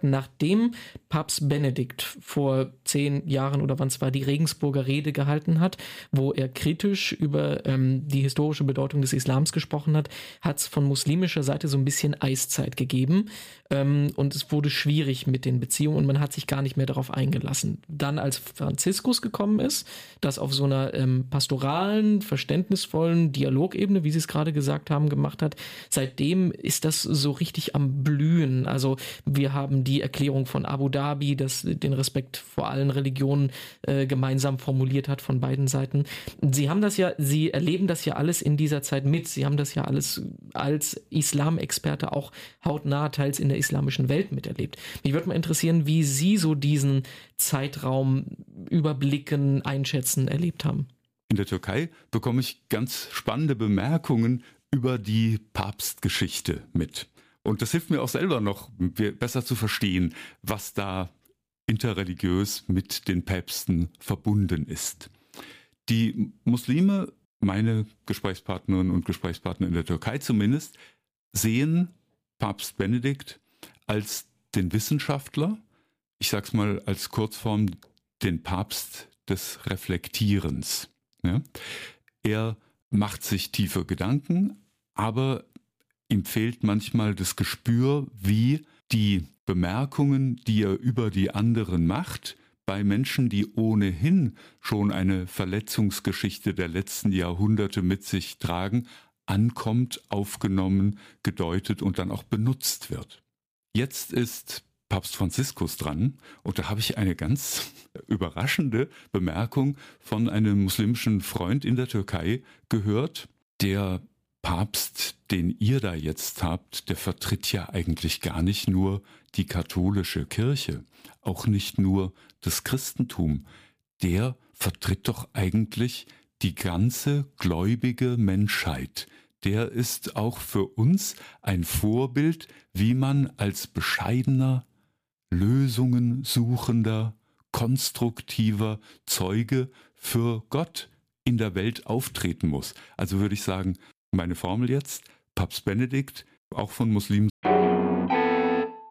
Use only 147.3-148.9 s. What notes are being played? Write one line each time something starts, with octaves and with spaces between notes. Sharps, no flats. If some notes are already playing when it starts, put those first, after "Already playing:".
F#2 D#3 F#3 G3 G#4 E5 F#5
F2 B2 F3
F2 B3 A4 G5 A5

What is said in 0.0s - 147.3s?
nachdem Papst Benedikt vor zehn Jahren oder wann es war die Regensburger Rede gehalten hat, wo er kritisch über ähm, die historische Bedeutung des Islams gesprochen hat, hat es von muslimischer Seite so ein bisschen Eiszeit gegeben ähm, und es wurde schwierig mit den Beziehungen und man hat sich gar nicht mehr darauf eingelassen. Dann als Franziskus gekommen ist, das auf so einer ähm, pastoralen, verständnisvollen Dialogebene, wie Sie es gerade gesagt haben, gemacht hat, seitdem ist das so richtig am Blühen. Also wir haben die Erklärung von Abu Dhabi, das den Respekt vor allen Religionen äh, gemeinsam formuliert hat von beiden Seiten. Sie haben das ja, Sie erleben das ja alles in dieser Zeit mit. Sie haben das ja alles als Islamexperte auch hautnah teils in der islamischen Welt miterlebt. Mich würde mal interessieren, wie Sie so diesen Zeitraum überblicken, einschätzen, erlebt haben. In der Türkei bekomme ich ganz spannende Bemerkungen über die Papstgeschichte mit. Und das hilft mir auch selber noch besser zu verstehen, was da interreligiös mit den Päpsten verbunden ist. Die Muslime, meine Gesprächspartnerinnen und Gesprächspartner in der Türkei zumindest, sehen Papst Benedikt als den Wissenschaftler, ich sag's mal als Kurzform, den Papst des Reflektierens. Ja? Er macht sich tiefe Gedanken, aber ihm fehlt manchmal das Gespür, wie die Bemerkungen, die er über die anderen macht, bei Menschen, die ohnehin schon eine Verletzungsgeschichte der letzten Jahrhunderte mit sich tragen, ankommt, aufgenommen, gedeutet und dann auch benutzt wird. Jetzt ist Papst Franziskus dran und da habe ich eine ganz überraschende Bemerkung von einem muslimischen Freund in der Türkei gehört, der Papst, den ihr da jetzt habt, der vertritt ja eigentlich gar nicht nur die katholische Kirche, auch nicht nur das Christentum. Der vertritt doch eigentlich die ganze gläubige Menschheit. Der ist auch für uns ein Vorbild, wie man als bescheidener, Lösungen suchender, konstruktiver Zeuge für Gott in der Welt auftreten muss. Also würde ich sagen, meine Formel jetzt, Papst Benedikt, auch von Muslimen